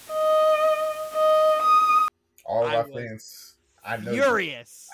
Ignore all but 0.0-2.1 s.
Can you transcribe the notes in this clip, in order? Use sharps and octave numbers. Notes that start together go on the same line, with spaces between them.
D#5
D#5
D#6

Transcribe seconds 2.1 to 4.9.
All of I our fans, I know. You, Furious!